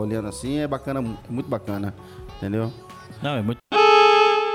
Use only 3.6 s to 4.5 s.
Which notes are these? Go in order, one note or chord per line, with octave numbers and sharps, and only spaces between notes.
G#4 A4